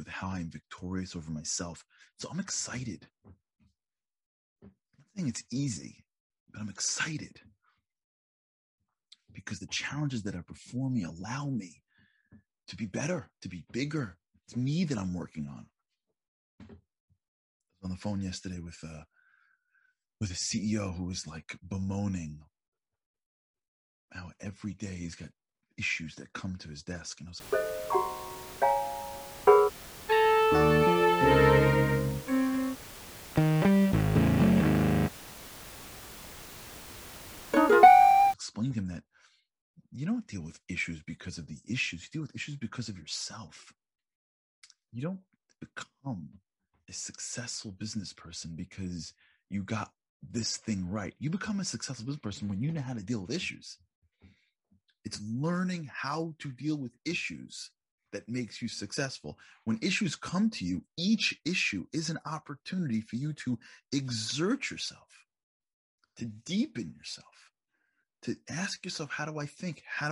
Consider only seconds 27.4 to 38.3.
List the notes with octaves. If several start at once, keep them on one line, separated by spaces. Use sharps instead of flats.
A4 C5 D#5
F#4 F#5 A#5 C#6
C#5 F5 G#5 A#5
G#4 A#4 B4 C#5 F#5 B5
A4 G#5 A#5
D#2 F#4 D5
F3
C#2 C3 D#4 A#4 C5
C4 C#5
D#3
G3
G#1
E2 A2 C#3
F#1 F#3 A3
D#2 G#2
D4 D#4 C#5
F4 G#4 A#4
F#5 G5